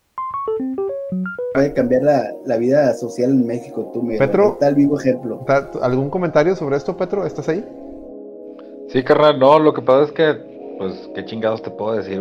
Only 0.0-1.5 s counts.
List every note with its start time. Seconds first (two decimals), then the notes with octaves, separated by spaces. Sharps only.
0.18 C6
0.34 C#6
0.48 A4
0.60 C4
0.78 G4
0.89 C#5
1.12 F#3
1.26 F6
1.39 B4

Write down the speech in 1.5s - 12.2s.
puede cambiar la, la vida social en México, tú, Miguel? Petro. El vivo ejemplo. ¿Ta- ¿Algún comentario sobre esto, Petro? ¿Estás ahí? Sí, carnal, no, lo que pasa es que, pues, qué chingados te puedo decir,